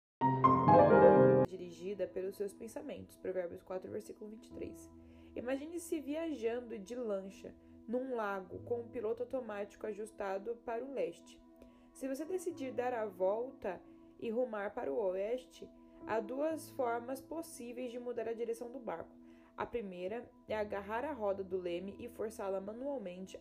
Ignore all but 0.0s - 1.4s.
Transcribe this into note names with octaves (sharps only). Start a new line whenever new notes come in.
C3 A#5
F2 C6
D#3 G#5
C5
D5
G3 A#4
C5
C3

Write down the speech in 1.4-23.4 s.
dirigida pelos seus pensamentos. Provérbios 4, versículo 23. Imagine-se viajando de lancha num lago com um piloto automático ajustado para o leste. Se você decidir dar a volta e rumar para o oeste, há duas formas possíveis de mudar a direção do barco. A primeira é agarrar a roda do leme e forçá-la manualmente